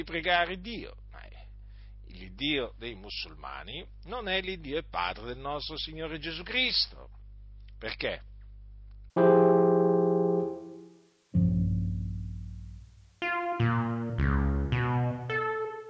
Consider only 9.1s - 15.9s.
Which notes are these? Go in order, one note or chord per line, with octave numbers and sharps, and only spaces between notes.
F3 E4 G4 G#4 C5
A#1 G2 F3 C#4
F4
A#2
C#2
B2
A4